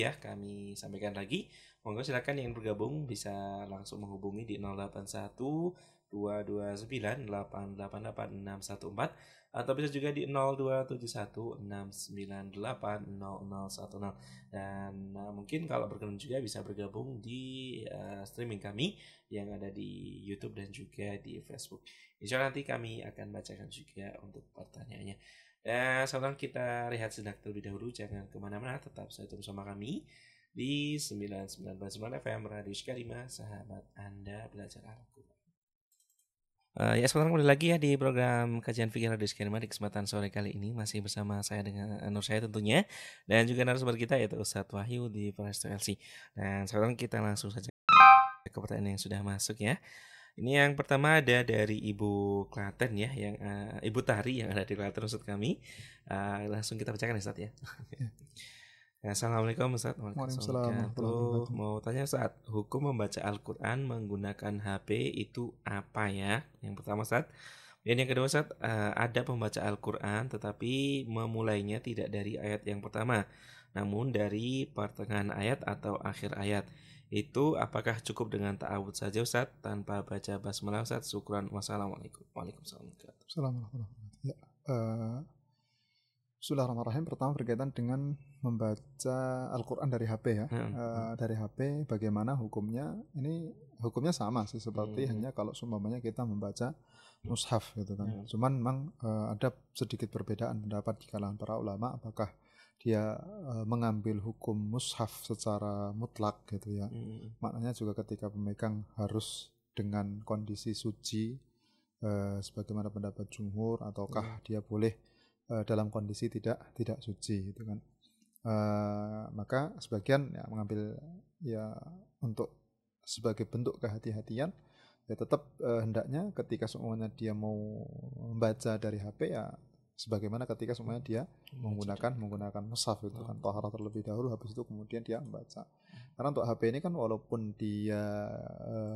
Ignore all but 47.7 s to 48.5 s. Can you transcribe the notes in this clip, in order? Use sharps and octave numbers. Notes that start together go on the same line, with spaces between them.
G5 C6 D#6 E6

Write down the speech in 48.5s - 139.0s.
ke pertanyaan yang sudah masuk ya. Ini yang pertama ada dari Ibu Klaten ya, yang uh, Ibu Tari yang ada di Klaten Ustadz kami. Uh, langsung kita bacakan ya Ustadz ya. Ya, Assalamualaikum Ustadz. Waalaikumsalam. Mau tanya Ustadz, hukum membaca Al-Quran menggunakan HP itu apa ya? Yang pertama Ustadz. Dan yang kedua Ustadz, eh, ada pembaca Al-Quran tetapi memulainya tidak dari ayat yang pertama, namun dari pertengahan ayat atau akhir ayat. Itu apakah cukup dengan ta'awud saja Ustadz tanpa baca basmalah Ustadz? Syukran. Wassalamualaikum. Waalaikumsalam. Assalamualaikum. Ya, eh, Bismillahirrahmanirrahim. Pertama berkaitan dengan membaca Al-Quran dari HP ya. Hmm. Eh, dari HP bagaimana hukumnya? Ini hukumnya sama sih seperti Hmm. hanya kalau seumpamanya kita membaca mushaf gitu kan. Hmm. Cuman memang eh, ada sedikit perbedaan pendapat di kalangan para ulama apakah dia eh, mengambil hukum mushaf secara mutlak gitu ya. Hmm. Maknanya juga ketika pemegang harus dengan kondisi suci eh, sebagaimana pendapat jumhur ataukah dia boleh eh, dalam kondisi tidak tidak suci gitu kan. Eh, maka sebagian ya mengambil ya untuk sebagai bentuk kehati-hatian ya tetap eh, hendaknya ketika semuanya dia mau membaca dari HP ya sebagaimana ketika semuanya dia menggunakan menggunakan mushaf itu kan taharah terlebih dahulu habis itu kemudian dia membaca karena untuk HP ini kan walaupun dia eh,